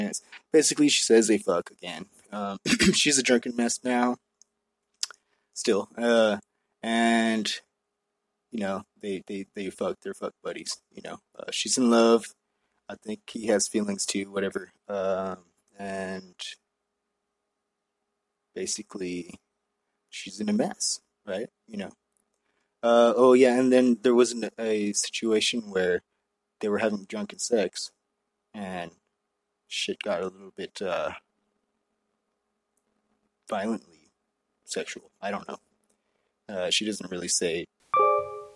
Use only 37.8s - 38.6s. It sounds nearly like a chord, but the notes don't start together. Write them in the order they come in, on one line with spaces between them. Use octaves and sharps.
D6 C5 G#4 D5